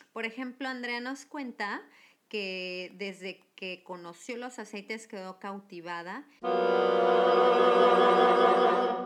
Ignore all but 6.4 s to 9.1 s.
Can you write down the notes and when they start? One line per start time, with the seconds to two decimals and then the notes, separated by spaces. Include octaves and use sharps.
6.44 F#3 G3 A#3 B3 F4